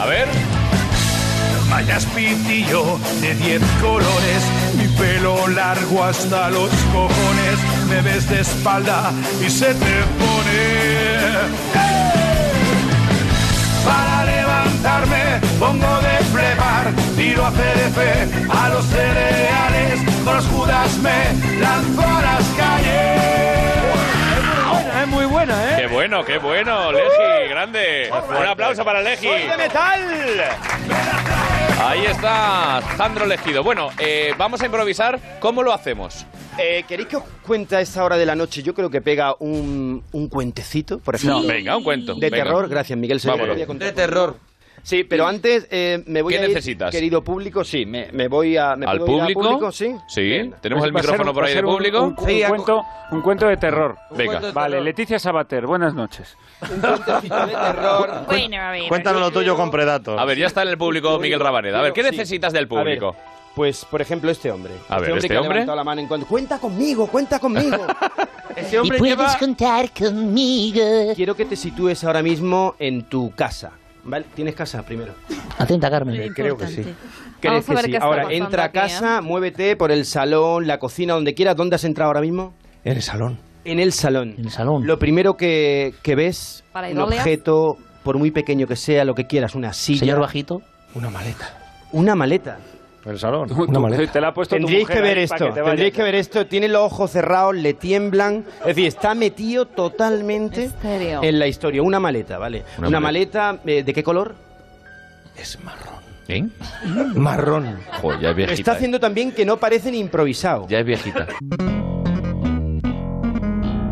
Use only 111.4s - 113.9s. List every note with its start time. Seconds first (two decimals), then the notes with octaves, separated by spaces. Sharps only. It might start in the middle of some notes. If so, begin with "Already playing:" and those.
Already playing: C#3
111.52 F3
111.59 F#3
111.66 F1 G#3
112.05 F1 F3
112.15 F#3
112.24 F3
112.45 D#2 B3
112.84 F1 B3
113.23 F1 A#3
113.35 A#3
113.42 G#3
113.62 A#1